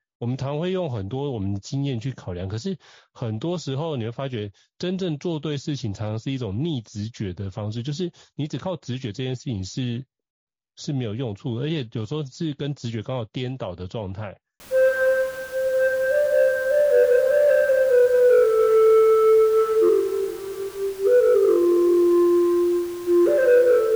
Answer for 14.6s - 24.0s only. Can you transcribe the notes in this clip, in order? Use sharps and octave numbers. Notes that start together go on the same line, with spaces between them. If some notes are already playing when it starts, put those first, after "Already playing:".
C5
C5
C5
C5
C5
D5
C5
C5
D5
B4
D5
C5
D5
C5
D5
C5
B4
B4
A4
F4
G4
B4
A4
G4
F4
F4
D5
C5
B4
A4